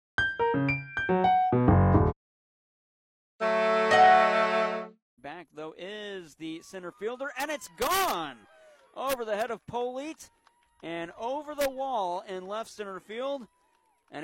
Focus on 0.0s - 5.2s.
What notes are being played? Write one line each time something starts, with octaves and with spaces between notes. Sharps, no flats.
G6
A#4
C#3
D7
G6
F#3
F#5
B2
F#1
D#1
F#3 A3
D#5 F#5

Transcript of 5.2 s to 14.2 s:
back, though, is the center fielder, and it's gone! over the head of Polite and over the wall in left center field. And